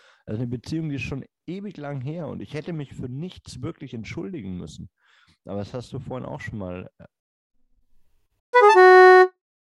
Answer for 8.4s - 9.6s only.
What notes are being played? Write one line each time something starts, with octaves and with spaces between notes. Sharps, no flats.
B4
G#4
A5
F#4